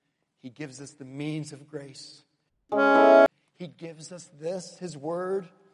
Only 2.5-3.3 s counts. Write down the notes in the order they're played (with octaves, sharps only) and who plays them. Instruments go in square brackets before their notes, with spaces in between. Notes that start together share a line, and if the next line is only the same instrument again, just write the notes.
[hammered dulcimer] G#3 [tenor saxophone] C#4
[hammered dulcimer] B3 E4 A4